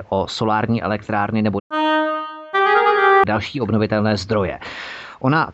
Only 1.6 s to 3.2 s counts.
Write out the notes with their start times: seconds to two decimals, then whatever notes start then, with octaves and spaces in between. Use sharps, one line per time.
1.72 D#4
2.54 G4
2.66 G#4
2.75 A#4
2.86 G#4
2.96 G4